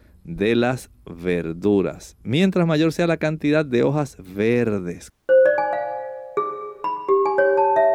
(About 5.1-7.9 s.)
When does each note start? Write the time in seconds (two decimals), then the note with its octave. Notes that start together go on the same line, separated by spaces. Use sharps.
5.29 C5
5.46 D5
5.58 G#5
5.73 F5
6.37 G#4
6.84 B5
7.09 G4
7.26 G#5
7.38 C#5
7.57 A5
7.76 E5